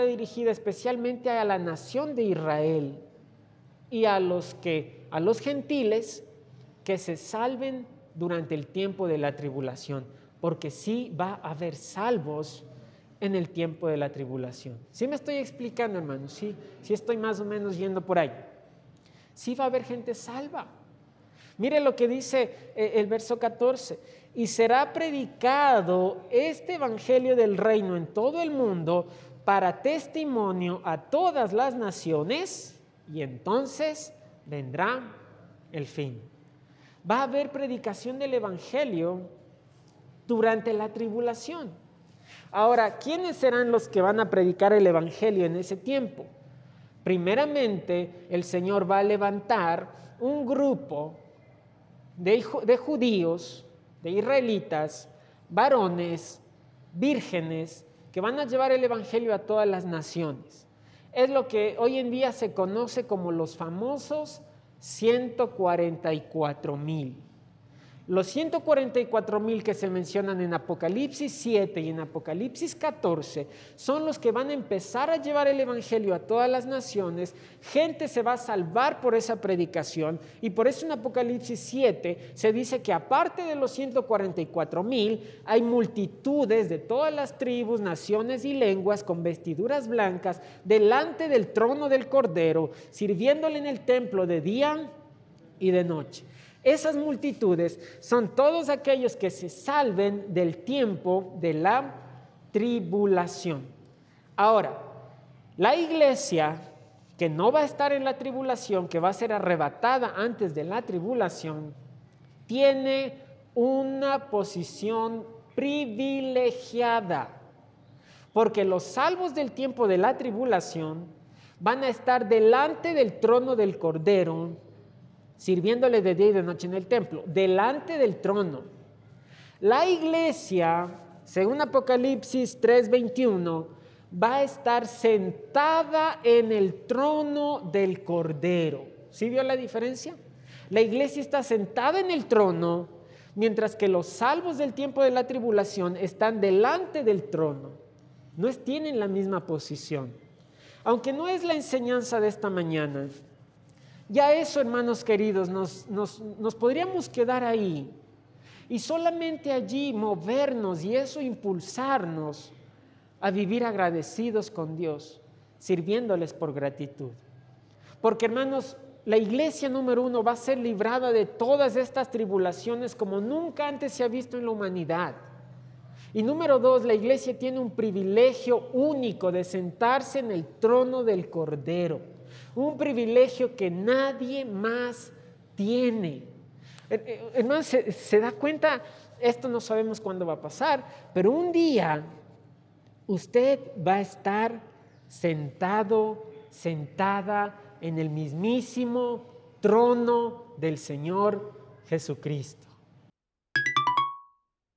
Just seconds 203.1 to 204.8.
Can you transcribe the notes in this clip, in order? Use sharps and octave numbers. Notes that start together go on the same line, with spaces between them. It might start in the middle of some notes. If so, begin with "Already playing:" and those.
G#6
B6
D6
B5
C#6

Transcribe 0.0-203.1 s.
dirigida especialmente a la nación de Israel y a los que a los gentiles que se salven durante el tiempo de la tribulación, porque sí va a haber salvos en el tiempo de la tribulación. ¿Sí me estoy explicando, hermano? Sí, sí estoy más o menos yendo por ahí sí va a haber gente salva. Mire lo que dice eh, el verso 14, y será predicado este Evangelio del reino en todo el mundo para testimonio a todas las naciones, y entonces vendrá el fin. Va a haber predicación del Evangelio durante la tribulación. Ahora, ¿quiénes serán los que van a predicar el Evangelio en ese tiempo? Primeramente, el Señor va a levantar un grupo de, judíos, de israelitas, varones, vírgenes, que van a llevar el Evangelio a todas las naciones. Es lo que hoy en día se conoce como los famosos 144 mil. Los 144 mil que se mencionan en Apocalipsis 7 y en Apocalipsis 14 son los que van a empezar a llevar el Evangelio a todas las naciones. Gente se va a salvar por esa predicación y por eso en Apocalipsis 7 se dice que aparte de los 144 mil hay multitudes de todas las tribus, naciones y lenguas con vestiduras blancas delante del trono del Cordero, sirviéndole en el templo de día y de noche. Esas multitudes son todos aquellos que se salven del tiempo de la tribulación. Ahora, la iglesia que no va a estar en la tribulación, que va a ser arrebatada antes de la tribulación, tiene una posición privilegiada, porque los salvos del tiempo de la tribulación van a estar delante del trono del Cordero sirviéndole de día y de noche en el templo, delante del trono. La iglesia, según Apocalipsis 3:21, va a estar sentada en el trono del Cordero. ¿Sí vio la diferencia? La iglesia está sentada en el trono, mientras que los salvos del tiempo de la tribulación están delante del trono. No tienen la misma posición. Aunque no es la enseñanza de esta mañana, ya eso, hermanos queridos, nos, podríamos quedar ahí y solamente allí movernos y eso impulsarnos a vivir agradecidos con Dios, sirviéndoles por gratitud. Porque hermanos, la iglesia número uno va a ser librada de todas estas tribulaciones como nunca antes se ha visto en la humanidad. Y número dos, la iglesia tiene un privilegio único de sentarse en el trono del Cordero. Un privilegio que nadie más tiene. Eh, eh, hermano, ¿se, se da cuenta? Esto no sabemos cuándo va a pasar, pero un día usted va a estar sentado, sentada en el mismísimo trono del Señor Jesucristo.